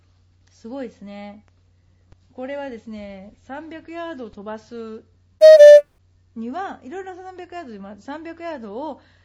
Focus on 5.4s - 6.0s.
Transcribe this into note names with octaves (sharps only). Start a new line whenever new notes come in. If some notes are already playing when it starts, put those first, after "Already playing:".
D#5
D5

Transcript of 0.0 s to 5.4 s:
すごいですね。これはですね、300ヤードを飛ばす